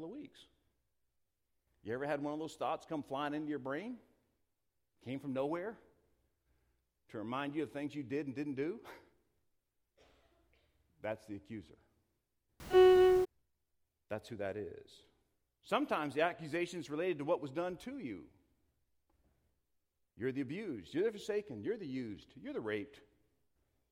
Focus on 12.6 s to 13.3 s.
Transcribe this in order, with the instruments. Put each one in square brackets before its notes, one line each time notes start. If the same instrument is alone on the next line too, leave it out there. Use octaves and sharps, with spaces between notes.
[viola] F#4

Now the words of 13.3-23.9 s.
That's who that is. Sometimes the accusation is related to what was done to you. You're the abused, you're the forsaken, you're the used, you're the raped.